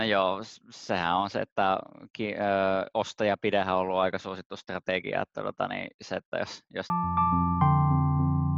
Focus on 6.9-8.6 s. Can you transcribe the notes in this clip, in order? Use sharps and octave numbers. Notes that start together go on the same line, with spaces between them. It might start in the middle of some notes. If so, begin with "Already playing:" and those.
Already playing: F3 A5 D6
F2
A5 D6
F2
D3 G5 C6
F2
F2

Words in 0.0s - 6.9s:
joo, sehän on se, että ki, ö, ostaja pidähän on ollut aika suosittu strategia, että, tota, niin se, että jos, jos